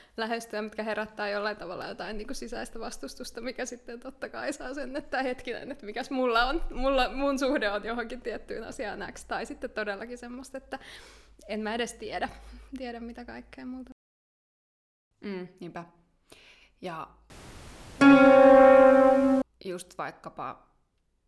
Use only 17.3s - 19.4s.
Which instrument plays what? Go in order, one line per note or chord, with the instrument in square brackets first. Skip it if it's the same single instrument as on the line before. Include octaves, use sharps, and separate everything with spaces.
[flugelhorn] C4 [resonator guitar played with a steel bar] C#4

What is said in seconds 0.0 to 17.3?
lähestyä, mitkä herättää jollain tavalla jotain niin kuin sisäistä vastustusta, mikä sitten totta kai saa sen, että hetkinen, että mikäs mulla on, mulla, mun suhde on johonkin tiettyyn asiaan X, tai sitten todellakin semmoista, että en mä edes tiedä, tiedä mitä kaikkea multa. Mm, niinpä. Ja